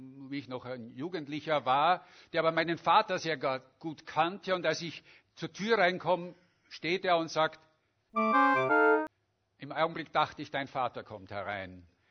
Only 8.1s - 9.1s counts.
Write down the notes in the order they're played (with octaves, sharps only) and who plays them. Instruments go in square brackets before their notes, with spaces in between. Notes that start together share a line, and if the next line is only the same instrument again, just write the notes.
[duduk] A3 [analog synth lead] D6
[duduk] C#4 [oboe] C5
[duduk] C3 [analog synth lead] D6
[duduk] D#4 [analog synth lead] A4 [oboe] F5